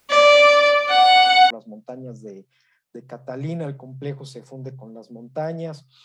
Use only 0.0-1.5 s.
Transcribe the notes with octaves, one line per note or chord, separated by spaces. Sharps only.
D5
F#5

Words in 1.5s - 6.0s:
las montañas de, Catalina. El complejo se funde con las montañas.